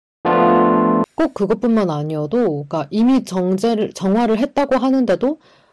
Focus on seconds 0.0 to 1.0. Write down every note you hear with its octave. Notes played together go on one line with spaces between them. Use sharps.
F3 A3 B3 D4 F4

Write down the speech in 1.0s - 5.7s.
꼭 그것뿐만 아니어도 그러니까 이미 정제를 정화를 했다고 하는데도